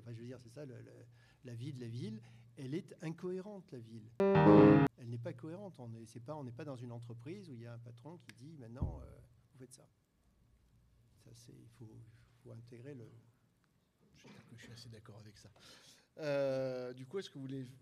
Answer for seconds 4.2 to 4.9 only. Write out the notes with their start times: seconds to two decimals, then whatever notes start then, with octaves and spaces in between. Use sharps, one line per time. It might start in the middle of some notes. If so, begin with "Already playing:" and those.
Already playing: G3
4.35 D#2
4.46 G#2
4.57 C#3